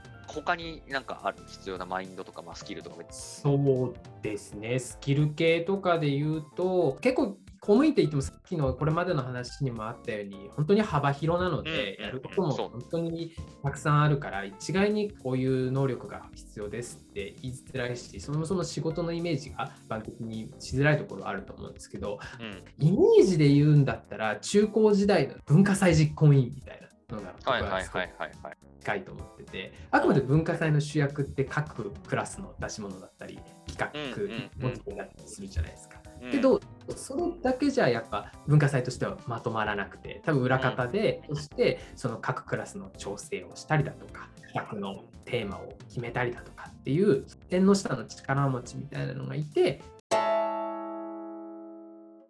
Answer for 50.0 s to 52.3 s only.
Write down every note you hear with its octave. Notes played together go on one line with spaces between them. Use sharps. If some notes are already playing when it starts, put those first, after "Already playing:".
G#3 E4 C#5 A5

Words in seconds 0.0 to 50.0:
他になんかある必要なマインドとか、まあ、スキルとかそうですね。スキル系とかで言うと結構公務員って言ってもさっきのこれまでの話にもあったように本当に幅広なので、うんやることも本当にたくさんあるから一概にこういう能力が必要ですって言いづらいしそもそも仕事のイメージが一般的にしづらいところあると思うんですけどうん。イメージで言うんだったら中高時代の文化祭実行委員みたいなのが僕は。近いと思っててあくまで文化祭の主役って各クラスの出し物だったり企画うんうんうんモチベだったりするじゃないですか。うんけどそれだけじゃやっぱ文化祭としてはまとまらなくて多分裏方でそしてその各クラスの調整をしたりだとか企画のテーマを決めたりだとかっていう縁の下の力持ちみたいなのがいて